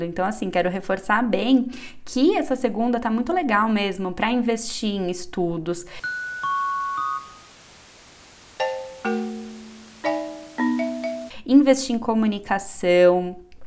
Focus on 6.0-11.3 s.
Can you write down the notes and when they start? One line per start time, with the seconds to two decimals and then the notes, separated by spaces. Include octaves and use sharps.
6.04 F#6
6.43 C#6
6.98 D#6
8.60 C5 D#5 G5 A5
9.05 A3 F#4 A#4 G5
10.04 D#4 D5 E5 G#5
10.58 B3 D#4
10.79 E5
11.04 E5